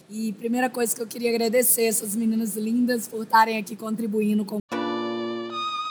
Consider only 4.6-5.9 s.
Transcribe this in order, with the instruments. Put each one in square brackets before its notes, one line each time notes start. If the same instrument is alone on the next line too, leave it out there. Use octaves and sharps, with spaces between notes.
[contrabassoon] A#2 [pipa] C#3 D4 B4 [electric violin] D5
[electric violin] D#6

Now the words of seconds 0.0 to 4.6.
E primeira coisa que eu queria agradecer essas meninas lindas por estarem aqui contribuindo com